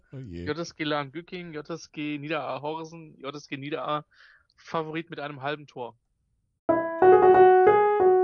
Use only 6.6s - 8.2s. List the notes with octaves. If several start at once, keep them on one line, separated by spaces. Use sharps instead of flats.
E4
F#4
G#4
F#4
F#4
G#4
F#4